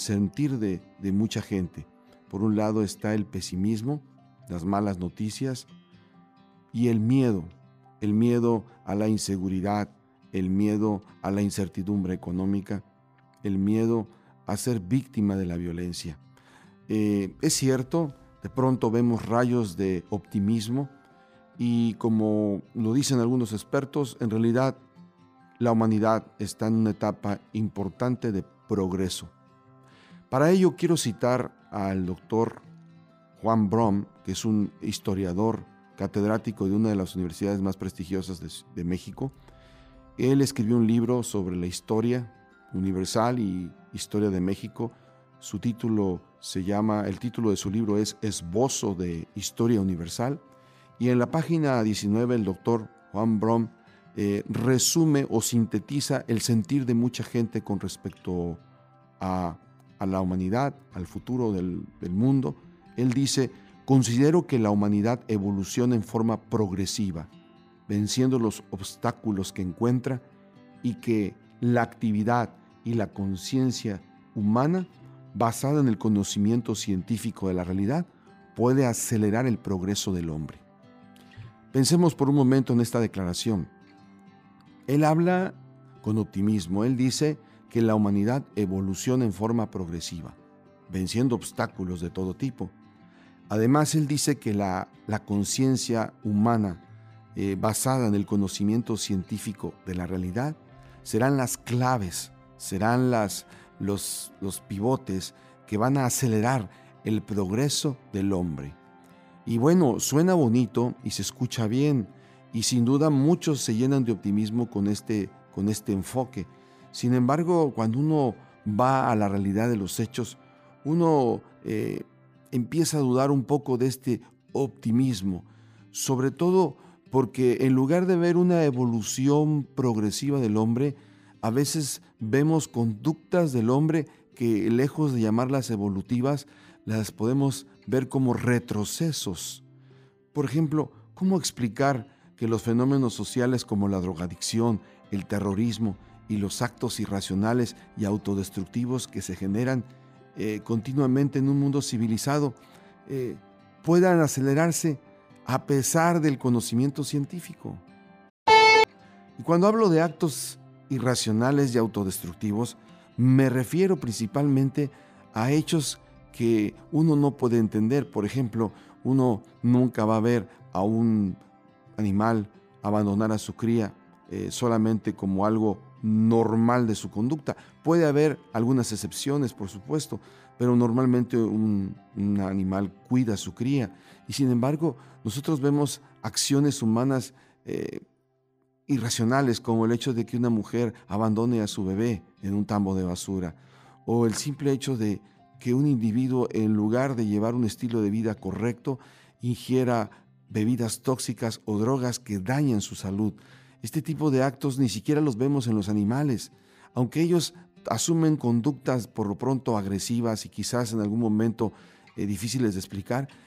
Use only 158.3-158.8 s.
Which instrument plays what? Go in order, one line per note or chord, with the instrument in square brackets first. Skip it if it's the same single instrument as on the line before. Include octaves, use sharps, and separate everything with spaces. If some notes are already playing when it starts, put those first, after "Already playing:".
[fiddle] A4 [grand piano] A5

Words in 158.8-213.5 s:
Y cuando hablo de actos irracionales y autodestructivos, me refiero principalmente a hechos que uno no puede entender. Por ejemplo, uno nunca va a ver a un animal abandonar a su cría eh, solamente como algo normal de su conducta. Puede haber algunas excepciones, por supuesto, pero normalmente un, animal cuida a su cría. Y sin embargo, nosotros vemos acciones humanas eh, irracionales como el hecho de que una mujer abandone a su bebé en un tambo de basura o el simple hecho de, que un individuo, en lugar de llevar un estilo de vida correcto, ingiera bebidas tóxicas o drogas que dañan su salud. Este tipo de actos ni siquiera los vemos en los animales, aunque ellos asumen conductas por lo pronto agresivas y quizás en algún momento eh, difíciles de explicar,